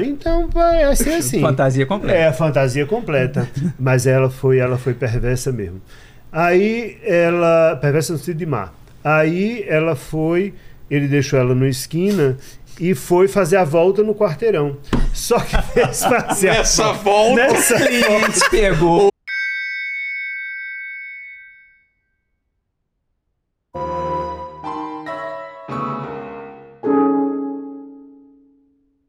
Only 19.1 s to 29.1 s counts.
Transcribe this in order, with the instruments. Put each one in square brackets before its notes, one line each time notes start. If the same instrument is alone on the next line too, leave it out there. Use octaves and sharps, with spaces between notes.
[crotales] G6 B6 C#7
[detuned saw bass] D#2 [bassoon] F3 [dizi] B5
[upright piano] D#3 G5 A5 B5 C6
C#5 E5 B5 A#6
D2 C#3 B3 C#6 E6
C#2 A#4
[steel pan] C#4 D#4 G#4 A4 G#5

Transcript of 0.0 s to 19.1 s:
Então vai ser assim. Fantasia completa. É a fantasia completa. Mas ela foi, ela foi perversa mesmo. Aí ela. Perversa no sentido de má. Aí ela foi, ele deixou ela na esquina e foi fazer a volta no quarteirão. Só que fez fazer a Nessa volta, Nessa Cliente pegou.